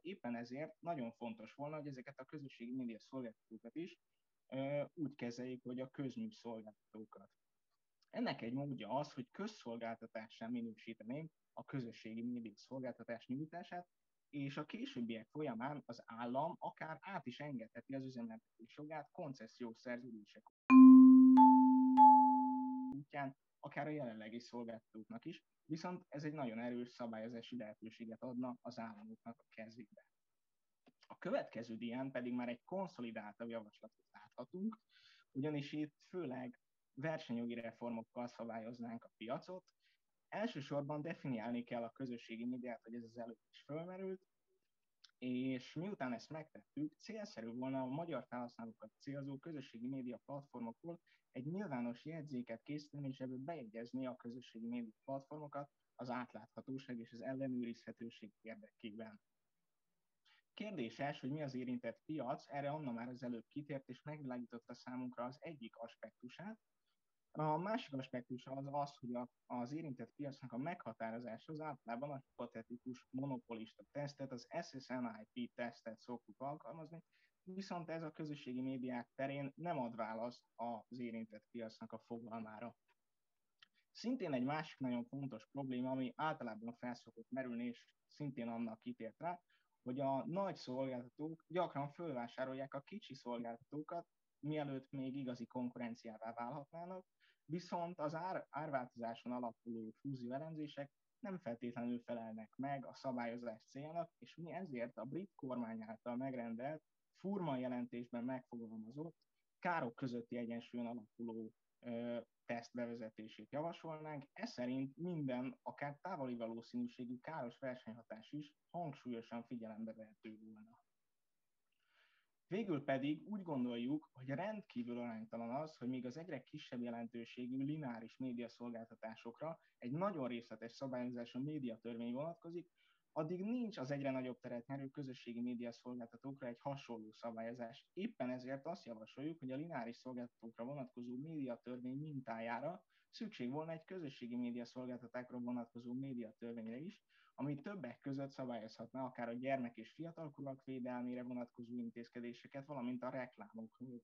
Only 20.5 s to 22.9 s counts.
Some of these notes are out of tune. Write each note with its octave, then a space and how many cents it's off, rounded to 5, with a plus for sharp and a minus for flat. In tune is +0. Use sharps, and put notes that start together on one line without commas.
C4 -15
A5 -10
A5 -40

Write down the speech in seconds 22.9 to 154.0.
útján, akár a jelenlegi szolgáltatóknak is, viszont ez egy nagyon erős szabályozási lehetőséget adna az államoknak a kezébe. A következő dián pedig már egy konszolidáltabb javaslatot láthatunk, ugyanis itt főleg versenyjogi reformokkal szabályoznánk a piacot. Elsősorban definiálni kell a közösségi médiát, hogy ez az előtt is fölmerült, és miután ezt megtettük, célszerű volna a magyar felhasználókat célzó közösségi média platformokról egy nyilvános jegyzéket készíteni, és ebből bejegyezni a közösségi média platformokat az átláthatóság és az ellenőrizhetőség érdekében. Kérdéses, hogy mi az érintett piac, erre Anna már az előbb kitért, és megvilágította számunkra az egyik aspektusát, a másik aspektus az az, hogy a, az érintett piacnak a meghatározása az általában a hipotetikus monopolista tesztet, az SSNIP tesztet szoktuk alkalmazni, viszont ez a közösségi médiák terén nem ad választ az érintett piacnak a fogalmára. Szintén egy másik nagyon fontos probléma, ami általában felszokott merülni, és szintén annak kitért rá, hogy a nagy szolgáltatók gyakran fölvásárolják a kicsi szolgáltatókat, mielőtt még igazi konkurenciává válhatnának, viszont az ár, árváltozáson alapuló fúzió elemzések nem feltétlenül felelnek meg a szabályozás célnak, és mi ezért a brit kormány által megrendelt furma jelentésben megfogalmazott károk közötti egyensúlyon alapuló ö, teszt bevezetését javasolnánk. Ez szerint minden, akár távoli valószínűségű káros versenyhatás is hangsúlyosan figyelembe vehető volna. Végül pedig úgy gondoljuk, hogy rendkívül aránytalan az, hogy még az egyre kisebb jelentőségű lineáris médiaszolgáltatásokra egy nagyon részletes szabályozás a médiatörvény vonatkozik, addig nincs az egyre nagyobb teret nyerő közösségi médiaszolgáltatókra egy hasonló szabályozás. Éppen ezért azt javasoljuk, hogy a lineáris szolgáltatókra vonatkozó médiatörvény mintájára szükség volna egy közösségi médiaszolgáltatákra vonatkozó médiatörvényre is, ami többek között szabályozhatna akár a gyermek és fiatalkorúak védelmére vonatkozó intézkedéseket, valamint a reklámok,